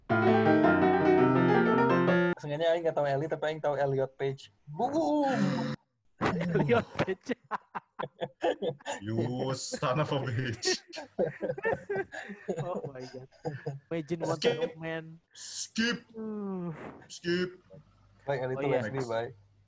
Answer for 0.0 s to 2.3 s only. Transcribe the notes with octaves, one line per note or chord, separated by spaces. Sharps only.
A2 F4
F#4
A3
G4
D#3 G4
F#2 F4
F#2 F#4
G4
D#3
F#4
C3
F3
G#4
A#3 G4
A4
C3
A#4
F3 C5
F3 C#5